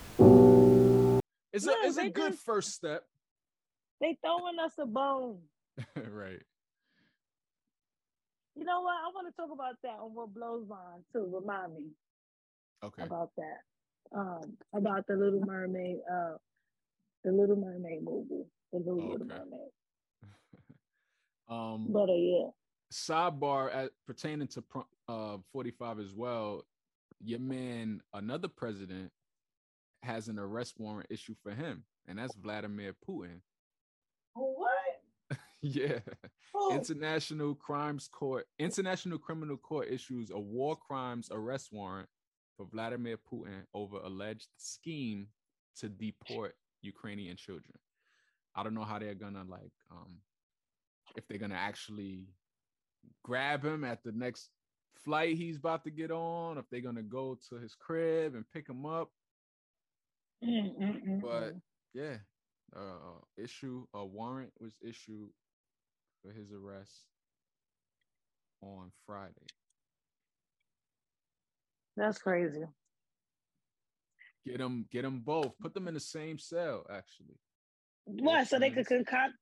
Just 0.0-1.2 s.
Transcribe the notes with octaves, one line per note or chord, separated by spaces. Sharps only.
B1 B2 G3 B3 F#4